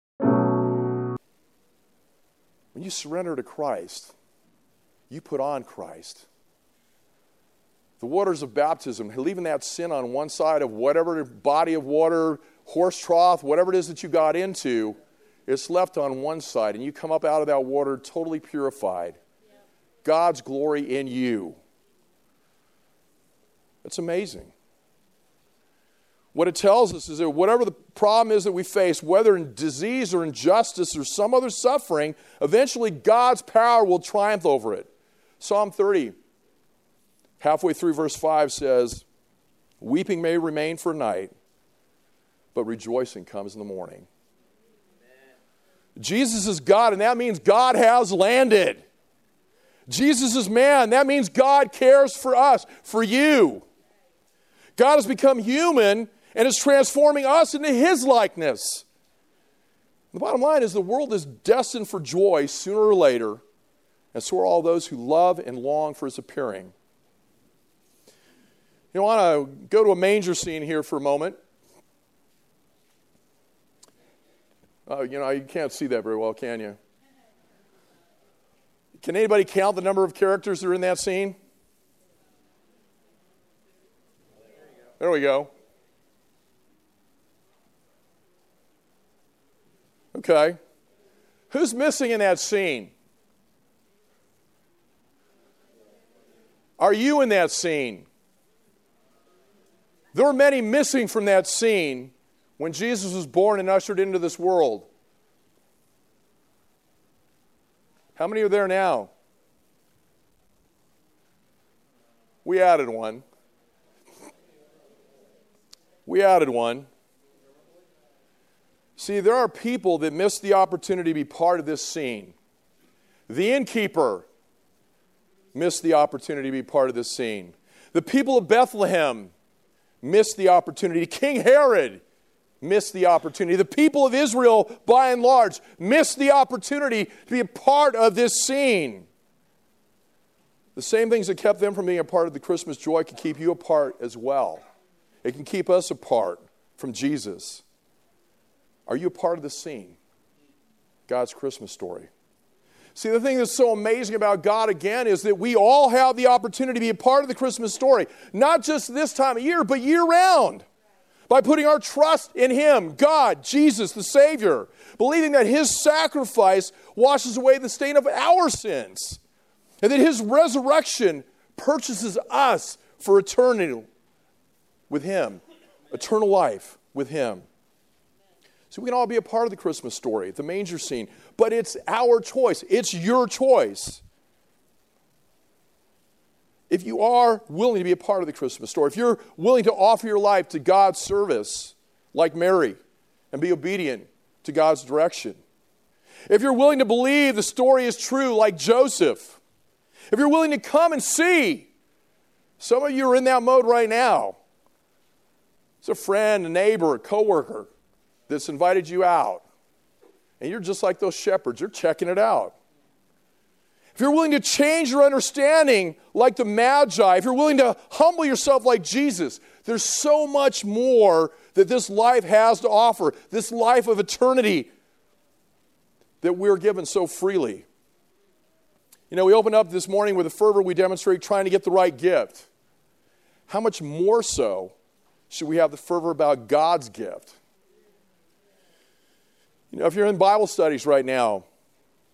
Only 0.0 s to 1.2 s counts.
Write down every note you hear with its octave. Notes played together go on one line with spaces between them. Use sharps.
B2 F#3 A3 C#4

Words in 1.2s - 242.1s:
When you surrender to Christ, you put on Christ. The waters of baptism, leaving that sin on one side of whatever body of water, horse trough, whatever it is that you got into, it's left on one side, and you come up out of that water totally purified. God's glory in you. It's amazing. What it tells us is that whatever the problem is that we face, whether in disease or injustice or some other suffering, eventually God's power will triumph over it. Psalm 30, halfway through verse 5 says, Weeping may remain for night, but rejoicing comes in the morning. Amen. Jesus is God, and that means God has landed. Jesus is man, that means God cares for us, for you. God has become human and is transforming us into His likeness. The bottom line is the world is destined for joy sooner or later, and so are all those who love and long for His appearing. You know, I want to go to a manger scene here for a moment. Uh, you know, you can't see that very well, can you? Can anybody count the number of characters that are in that scene? There we go. Okay. Who's missing in that scene? Are you in that scene? There were many missing from that scene when Jesus was born and ushered into this world. How many are there now? We added one. We added one. See, there are people that miss the opportunity to be part of this scene. The innkeeper missed the opportunity to be part of this scene. The people of Bethlehem missed the opportunity. King Herod missed the opportunity. The people of Israel, by and large, missed the opportunity to be a part of this scene. The same things that kept them from being a part of the Christmas joy can keep you apart as well. It can keep us apart from Jesus. Are you a part of the scene? God's Christmas story. See, the thing that's so amazing about God again is that we all have the opportunity to be a part of the Christmas story, not just this time of year, but year round. By putting our trust in Him, God, Jesus, the Savior, believing that His sacrifice washes away the stain of our sins, and that His resurrection purchases us for eternity with Him, eternal life with Him. So we can all be a part of the Christmas story, the manger scene, but it's our choice. It's your choice. If you are willing to be a part of the Christmas story, if you're willing to offer your life to God's service, like Mary, and be obedient to God's direction, if you're willing to believe the story is true, like Joseph, if you're willing to come and see, some of you are in that mode right now. It's a friend, a neighbor, a coworker that's invited you out. And you're just like those shepherds, you're checking it out. If you're willing to change your understanding like the Magi, if you're willing to humble yourself like Jesus, there's so much more that this life has to offer, this life of eternity that we're given so freely. You know, we opened up this morning with a fervor we demonstrate trying to get the right gift. How much more so should we have the fervor about God's gift? You know, if you're in Bible studies right now